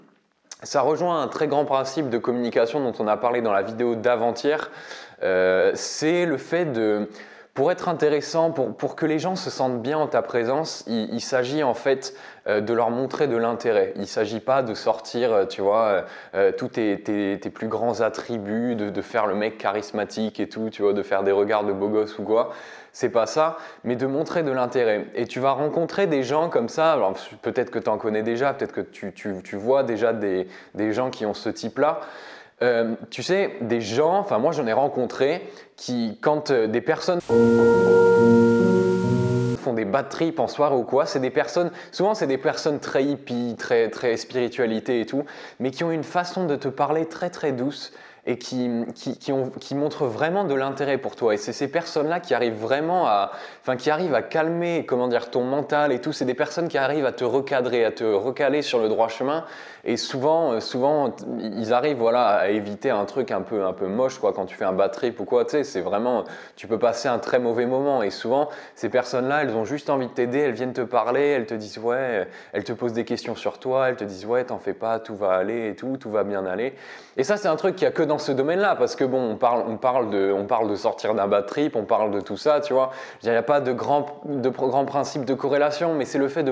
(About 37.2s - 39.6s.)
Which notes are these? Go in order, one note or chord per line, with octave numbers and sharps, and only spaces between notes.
A#2 A#4
A#4
F#3
A#4
A#2
F#3
B2